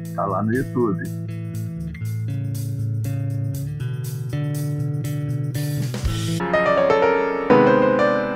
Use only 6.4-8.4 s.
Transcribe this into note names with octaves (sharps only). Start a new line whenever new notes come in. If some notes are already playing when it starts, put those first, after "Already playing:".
Already playing: F#2 C#3 F3
D#5
D5
C#5
A4
A#4
C3 D#3 G#3 B3 B4
C5
C5
D5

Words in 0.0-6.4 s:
tá lá no YouTube.